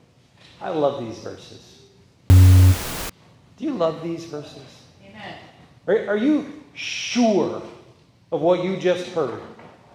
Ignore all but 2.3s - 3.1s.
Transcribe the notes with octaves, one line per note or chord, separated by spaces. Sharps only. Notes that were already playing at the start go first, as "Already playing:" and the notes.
Already playing: F#2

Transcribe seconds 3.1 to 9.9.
Do you love these verses? Amen. Are, are you sure of what you just heard?